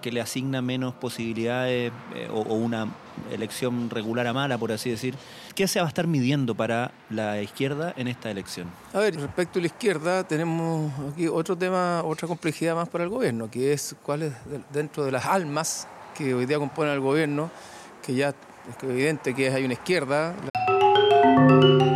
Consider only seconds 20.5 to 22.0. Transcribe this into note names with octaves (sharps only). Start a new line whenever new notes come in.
F#5
G4
G#5
G#4
F5
C4
D3
G4
F#4
G5